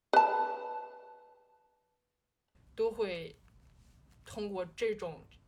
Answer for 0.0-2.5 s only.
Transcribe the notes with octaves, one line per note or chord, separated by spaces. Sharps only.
B4 A5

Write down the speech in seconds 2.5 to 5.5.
都会通过这种